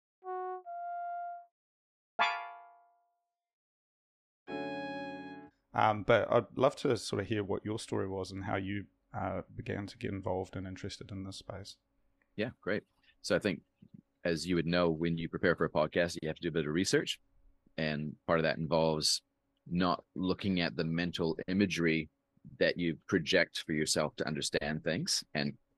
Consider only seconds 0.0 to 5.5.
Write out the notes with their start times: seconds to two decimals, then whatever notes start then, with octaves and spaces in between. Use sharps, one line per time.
0.25 F#4
0.67 F5
2.19 F5 G#5 A5 B5 C#6 D6
4.48 F#2 D3 A3 F#4 C#5 G#5